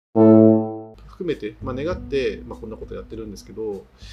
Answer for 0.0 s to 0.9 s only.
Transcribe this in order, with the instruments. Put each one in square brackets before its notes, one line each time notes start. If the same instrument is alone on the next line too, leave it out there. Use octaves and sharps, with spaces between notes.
[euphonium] A2 [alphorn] A4